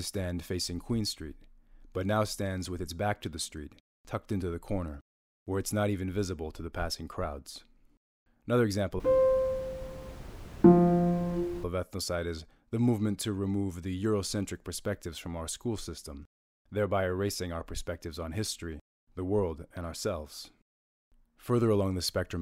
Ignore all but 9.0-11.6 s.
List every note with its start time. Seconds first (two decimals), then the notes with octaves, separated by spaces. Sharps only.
9.04 C5
10.64 F3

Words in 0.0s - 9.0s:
stand facing Queen Street, but now stands with its back to the street, tucked into the corner, where it's not even visible to the passing crowds. Another example